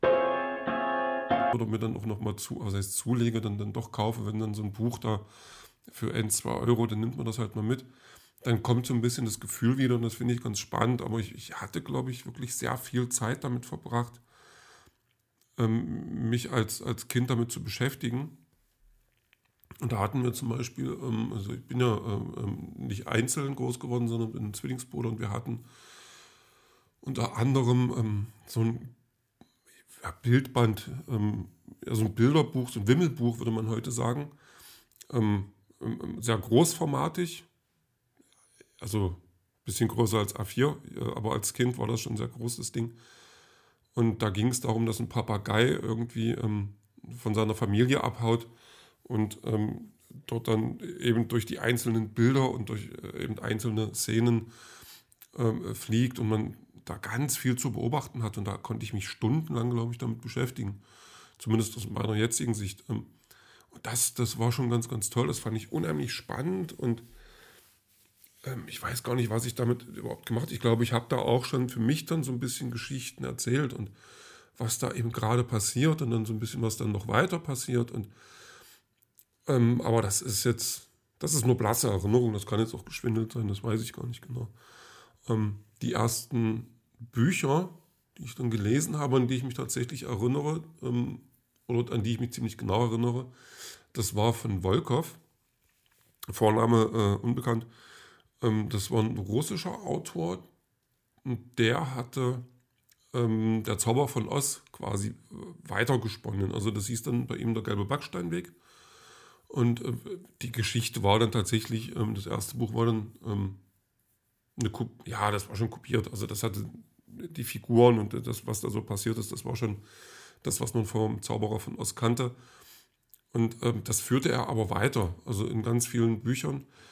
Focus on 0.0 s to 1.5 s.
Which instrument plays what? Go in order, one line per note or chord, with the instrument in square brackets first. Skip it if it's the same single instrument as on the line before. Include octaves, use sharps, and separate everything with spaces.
[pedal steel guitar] C4 F4 G#4 C#5 E5 [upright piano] C5
[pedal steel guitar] C4 F4 G#4 C#5 E5
[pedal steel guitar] C4 F4 G#4 C#5 E5 [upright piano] F5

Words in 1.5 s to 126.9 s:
oder mir dann auch nochmal zu, was heißt zulege, dann, dann doch kaufe, wenn dann so ein Buch da für ein, zwei Euro, dann nimmt man das halt mal mit. Dann kommt so ein bisschen das Gefühl wieder und das finde ich ganz spannend. Aber ich, ich hatte, glaube ich, wirklich sehr viel Zeit damit verbracht, ähm, mich als, als Kind damit zu beschäftigen. Und da hatten wir zum Beispiel, ähm, also ich bin ja ähm, ähm, nicht einzeln groß geworden, sondern bin ein Zwillingsbruder und wir hatten unter anderem ähm, so ein ja, Bildband, ähm, ja, so ein Bilderbuch, so ein Wimmelbuch, würde man heute sagen. Sehr großformatig, also ein bisschen größer als A4, aber als Kind war das schon ein sehr großes Ding. Und da ging es darum, dass ein Papagei irgendwie ähm, von seiner Familie abhaut und ähm, dort dann eben durch die einzelnen Bilder und durch äh, eben einzelne Szenen ähm, fliegt und man da ganz viel zu beobachten hat. Und da konnte ich mich stundenlang, glaube ich, damit beschäftigen. Zumindest aus meiner jetzigen Sicht. Ähm, und das, das war schon ganz, ganz toll. Das fand ich unheimlich spannend und ähm, ich weiß gar nicht, was ich damit überhaupt gemacht habe. Ich glaube, ich habe da auch schon für mich dann so ein bisschen Geschichten erzählt und was da eben gerade passiert und dann so ein bisschen, was dann noch weiter passiert. Und ähm, aber das ist jetzt, das ist nur blasse Erinnerung, das kann jetzt auch geschwindelt sein, das weiß ich gar nicht genau. Ähm, die ersten Bücher, die ich dann gelesen habe, an die ich mich tatsächlich erinnere, ähm, oder an die ich mich ziemlich genau erinnere, das war von Volkov, Vorname äh, unbekannt. Ähm, das war ein russischer Autor und der hatte ähm, der Zauber von Oz quasi äh, weitergesponnen. Also das hieß dann bei ihm der gelbe Backsteinweg. Und äh, die Geschichte war dann tatsächlich, ähm, das erste Buch war dann ähm, eine, ja, das war schon kopiert. Also das hatte die Figuren und das, was da so passiert ist, das war schon das, was man vom Zauberer von Oz kannte. Und ähm, das führte er aber weiter, also in ganz vielen Büchern.